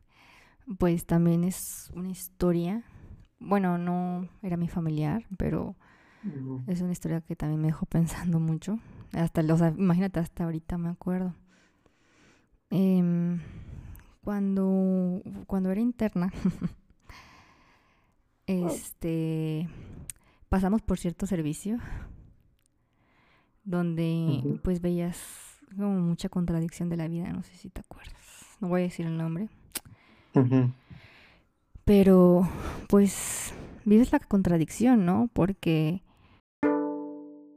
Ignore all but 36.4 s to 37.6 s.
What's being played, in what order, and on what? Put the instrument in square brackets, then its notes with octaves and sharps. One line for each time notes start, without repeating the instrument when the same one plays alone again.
[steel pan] D4 A4 B4